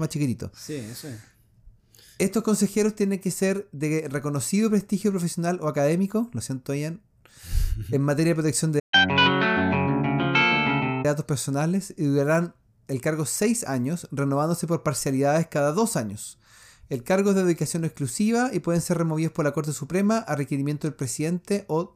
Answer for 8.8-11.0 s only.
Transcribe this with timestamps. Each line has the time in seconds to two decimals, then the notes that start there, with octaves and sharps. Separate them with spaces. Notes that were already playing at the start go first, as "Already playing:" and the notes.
8.94 F#2 G5
9.10 C#3
9.18 B4
9.26 F#3
9.41 A3
9.57 F#2
9.72 C#3
9.88 D2
10.04 C#3
10.20 F3
10.35 A#3 A4
10.51 D2
10.67 C#3
10.82 C3